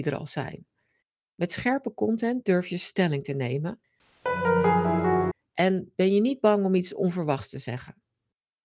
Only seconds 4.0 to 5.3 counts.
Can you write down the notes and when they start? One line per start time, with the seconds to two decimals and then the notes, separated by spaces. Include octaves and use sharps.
4.25 F#2 D3 F3 B4
4.45 A#4
4.64 G#4
4.85 E4
5.04 F#4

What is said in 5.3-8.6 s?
en ben je niet bang om iets onverwachts te zeggen.